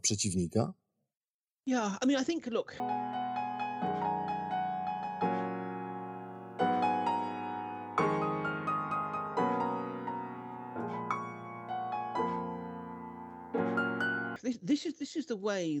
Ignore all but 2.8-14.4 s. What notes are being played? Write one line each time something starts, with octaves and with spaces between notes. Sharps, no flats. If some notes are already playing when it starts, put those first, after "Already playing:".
Already playing: B2 G#3 B3 F#5
G#5
F#5
G#5
G#5
F#2 D#3 G#3 F#5
A#5
G#5
G#5
F#5
G#5
G#5
A#2 F#3 A#3 C#4 G#5
G#2 F#3 B3 F#5
G#5
A#5
F2 D#3 G#3 C#6
D#6
F6
D#6
D#6
D#6
B2 F#3 A#3 C#4 B5
A#5
A#5
A#2 F3 G#3
B5
C#6
F#5
G#5
F2 F3 A#3 B5
A#2 F#3 A#3 C#4
F6
F#6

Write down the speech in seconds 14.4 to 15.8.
this, this is this is the way